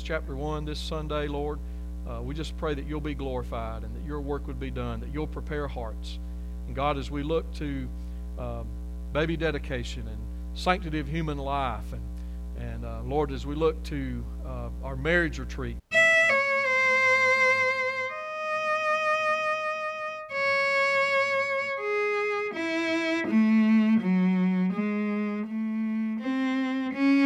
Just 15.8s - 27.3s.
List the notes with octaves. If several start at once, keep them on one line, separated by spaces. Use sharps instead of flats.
E5
C#5
C5
D#5
C#5
G#4
E4
A3
F#3
G#3
A3
C4
C#4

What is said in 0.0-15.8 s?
chapter 1 this Sunday, Lord, uh, we just pray that you'll be glorified and that your work would be done, that you'll prepare hearts. And God, as we look to uh, baby dedication and sanctity of human life and and uh, Lord, as we look to uh, our marriage retreat,